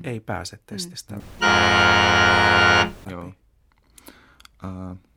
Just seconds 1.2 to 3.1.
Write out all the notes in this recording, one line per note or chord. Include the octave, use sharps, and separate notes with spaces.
F2 G#2 A#4 F6 F#6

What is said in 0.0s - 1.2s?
ei pääse testistä mm.